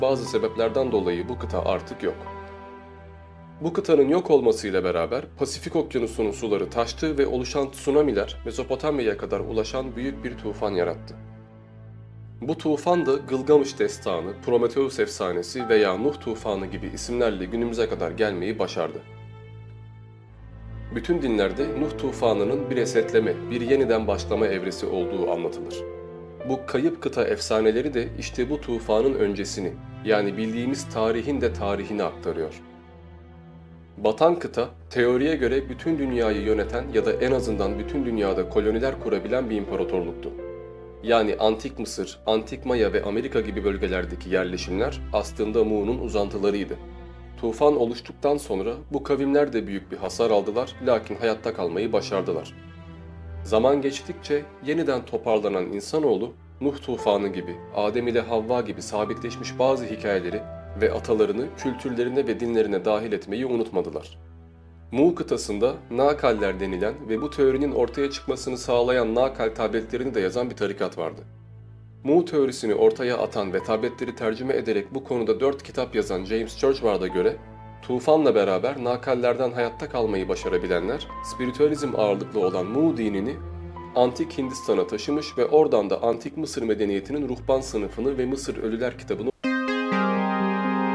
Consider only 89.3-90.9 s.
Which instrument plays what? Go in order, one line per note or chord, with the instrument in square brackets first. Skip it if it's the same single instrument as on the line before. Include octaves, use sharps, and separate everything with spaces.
[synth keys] C4 [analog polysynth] C5 D#5
[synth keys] C4 [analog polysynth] G#4 C5
[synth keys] G3 [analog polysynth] G4 A#4
[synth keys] G3
G3
C4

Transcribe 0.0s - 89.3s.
bazı sebeplerden dolayı bu kıta artık yok. Bu kıtanın yok olmasıyla beraber Pasifik Okyanusu'nun suları taştı ve oluşan tsunamiler Mezopotamya'ya kadar ulaşan büyük bir tufan yarattı. Bu tufan da Gılgamış Destanı, Prometheus efsanesi veya Nuh tufanı gibi isimlerle günümüze kadar gelmeyi başardı. Bütün dinlerde Nuh tufanının bir esetleme, bir yeniden başlama evresi olduğu anlatılır. Bu kayıp kıta efsaneleri de işte bu tufanın öncesini, yani bildiğimiz tarihin de tarihini aktarıyor. Batan kıta, teoriye göre bütün dünyayı yöneten ya da en azından bütün dünyada koloniler kurabilen bir imparatorluktu. Yani Antik Mısır, Antik Maya ve Amerika gibi bölgelerdeki yerleşimler aslında Mu'nun uzantılarıydı. Tufan oluştuktan sonra bu kavimler de büyük bir hasar aldılar lakin hayatta kalmayı başardılar. Zaman geçtikçe yeniden toparlanan insanoğlu Nuh tufanı gibi, Adem ile Havva gibi sabitleşmiş bazı hikayeleri ve atalarını kültürlerine ve dinlerine dahil etmeyi unutmadılar. Mu kıtasında Nakaller denilen ve bu teorinin ortaya çıkmasını sağlayan Nakal tabletlerini de yazan bir tarikat vardı. Mu teorisini ortaya atan ve tabletleri tercüme ederek bu konuda dört kitap yazan James Churchward'a göre tufanla beraber Nakallerden hayatta kalmayı başarabilenler, spiritüalizm ağırlıklı olan Mu dinini Antik Hindistan'a taşımış ve oradan da Antik Mısır medeniyetinin ruhban sınıfını ve Mısır Ölüler kitabını